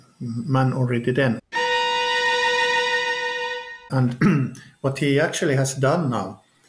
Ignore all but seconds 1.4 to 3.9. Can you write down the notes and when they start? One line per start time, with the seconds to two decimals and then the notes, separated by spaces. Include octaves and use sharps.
1.53 B4 A#5